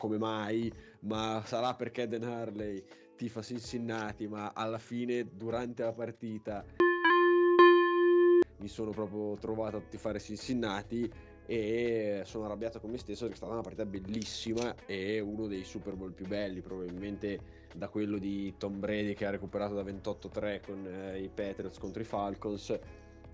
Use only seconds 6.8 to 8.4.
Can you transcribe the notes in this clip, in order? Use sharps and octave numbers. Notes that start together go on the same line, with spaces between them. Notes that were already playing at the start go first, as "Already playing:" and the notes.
Already playing: F4
E4
F4
F4